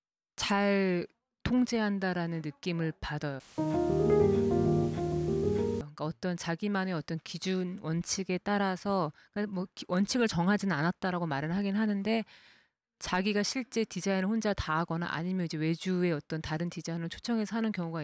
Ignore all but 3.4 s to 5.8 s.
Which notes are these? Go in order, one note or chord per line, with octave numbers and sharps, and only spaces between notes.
D#3 D#4
D#2 F4
D#2 G4
G#4
A#3
G#4
G2 G4
A#3
G#1 F4
D#3 F4
D#3
D#2 F4
D#2 F4
A#3 G4
G2 G#4
A#3 A#4